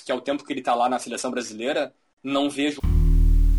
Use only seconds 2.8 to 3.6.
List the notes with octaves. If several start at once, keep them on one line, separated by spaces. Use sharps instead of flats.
D#1